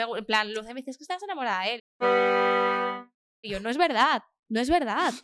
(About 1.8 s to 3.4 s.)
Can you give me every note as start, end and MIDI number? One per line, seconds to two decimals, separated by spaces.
2.01 2.97 55
2.01 2.97 59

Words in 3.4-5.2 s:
Y yo, no es verdad. No es verdad.